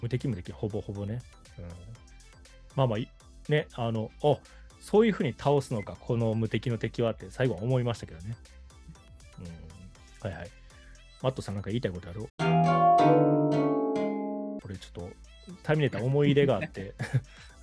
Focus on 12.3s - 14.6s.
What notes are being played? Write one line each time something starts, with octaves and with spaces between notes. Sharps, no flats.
E2 G4 F5 G#5
F4 C#5 D5
D3 D#3 B3 D#4 G4 A4
A3 C#4
G#3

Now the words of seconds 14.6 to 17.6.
俺ちょっと、ターミネーター思い入れがあって。